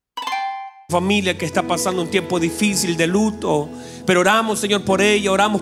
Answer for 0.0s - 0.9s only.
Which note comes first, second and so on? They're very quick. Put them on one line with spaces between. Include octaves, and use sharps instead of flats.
B5 A5 C6 G5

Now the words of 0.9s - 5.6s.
familia que está pasando un tiempo difícil de luto. Pero oramos, Señor, por ella. Oramos